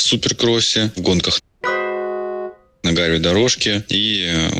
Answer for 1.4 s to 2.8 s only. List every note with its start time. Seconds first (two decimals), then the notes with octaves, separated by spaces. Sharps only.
1.64 G#3 F#4 B4 C5 D#6 F#6 B6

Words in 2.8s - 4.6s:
на гаревой дорожке. И э,